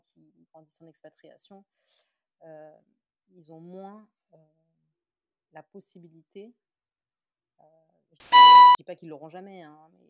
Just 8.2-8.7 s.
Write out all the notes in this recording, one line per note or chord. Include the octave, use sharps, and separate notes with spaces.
B5